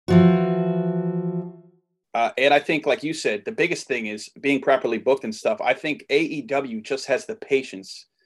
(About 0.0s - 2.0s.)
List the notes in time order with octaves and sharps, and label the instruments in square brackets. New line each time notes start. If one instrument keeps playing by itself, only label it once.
[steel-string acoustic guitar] E3 F3 F#4